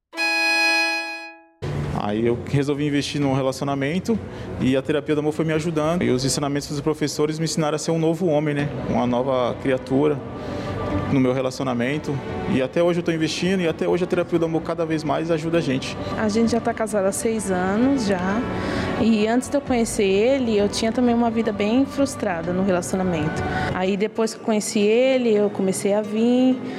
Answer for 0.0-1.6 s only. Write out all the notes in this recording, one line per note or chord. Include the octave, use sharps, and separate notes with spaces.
E4 G#5